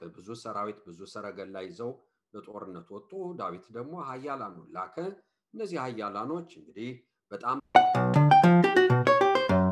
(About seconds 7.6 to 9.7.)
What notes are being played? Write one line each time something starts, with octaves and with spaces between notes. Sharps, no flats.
F#5
B1
D3
G5
F3
G4
F#4
B2
C#5
G4
C5
F#2